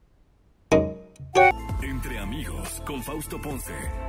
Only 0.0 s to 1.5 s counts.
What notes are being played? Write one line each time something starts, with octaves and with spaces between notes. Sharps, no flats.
F#2 G#3 D#4
F#4 G4 C#5 F#5 G5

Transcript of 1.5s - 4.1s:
Entre amigos con Fausto Ponce.